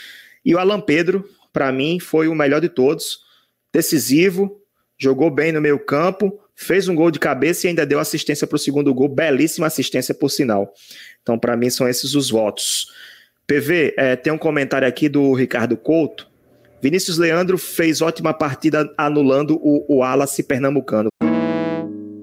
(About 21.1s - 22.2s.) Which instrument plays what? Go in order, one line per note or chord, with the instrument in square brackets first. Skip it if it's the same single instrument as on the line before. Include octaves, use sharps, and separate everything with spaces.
[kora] G#2 E4 C#5 [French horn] E3 [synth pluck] A#3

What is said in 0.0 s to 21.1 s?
E o Alan Pedro, para mim, foi o melhor de todos. Decisivo, jogou bem no meio campo, fez um gol de cabeça e ainda deu assistência para o segundo gol. Belíssima assistência, por sinal. Então, para mim, são esses os votos. PV, é, tem um comentário aqui do Ricardo Couto. Vinícius Leandro fez ótima partida anulando o, o Wallace pernambucano.